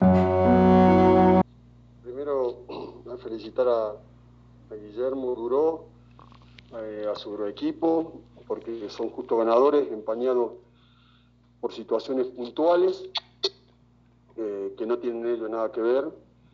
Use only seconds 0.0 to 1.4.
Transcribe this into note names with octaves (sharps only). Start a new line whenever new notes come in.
F#2 F#3
B3
E4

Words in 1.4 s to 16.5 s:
Primero, felicitar a a Guillermo Duró, eh, a su equipo, porque son justo ganadores, empañados por situaciones puntuales eh, que no tienen ellos nada que ver.